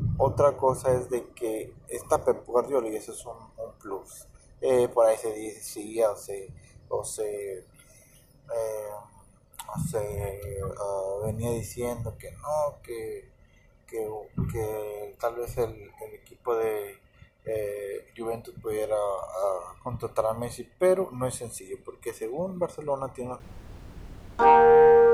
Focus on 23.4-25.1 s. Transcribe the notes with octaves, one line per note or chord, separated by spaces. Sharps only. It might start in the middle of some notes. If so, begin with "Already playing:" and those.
A#3 G4 G5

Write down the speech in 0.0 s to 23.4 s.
otra cosa es de que esta Pep Guardiola, y eso es un, plus, eh, por ahí se decía o se, o se, eh, ah, venía diciendo que no, que, que, tal vez el, equipo de Juventus pudiera uh, contratar a Messi, pero no es sencillo, porque según Barcelona tiene una